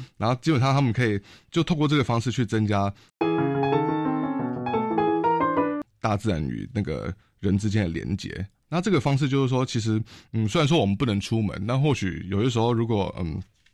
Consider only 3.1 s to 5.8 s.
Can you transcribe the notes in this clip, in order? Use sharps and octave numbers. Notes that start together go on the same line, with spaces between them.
E3 G#4 G#5
C#3
C#3
G#5
D#3 A4 A5
D#3
C4
C#4
B2
B2
G#5
A3 A4 A5
E3
G#4 G#5
E3
E3 A#4 A#5
D4 C5 C6
D4 B4 B5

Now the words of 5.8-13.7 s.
大自然与那个人之间的连接。那这个方式就是说，其实嗯，虽然说我们不能出门，但或许有些时候，如果嗯。